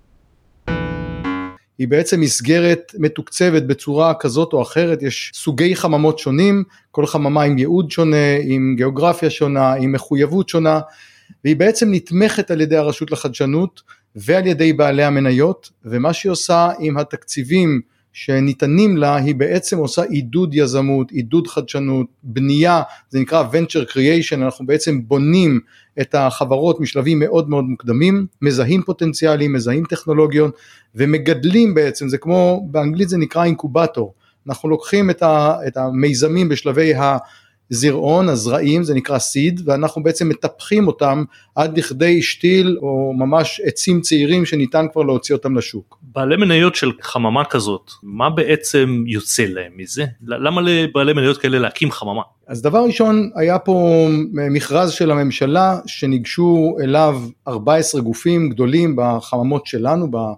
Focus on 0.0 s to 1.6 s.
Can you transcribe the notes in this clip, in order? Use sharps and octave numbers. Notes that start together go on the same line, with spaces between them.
A#1 E2 D3 E3
F#2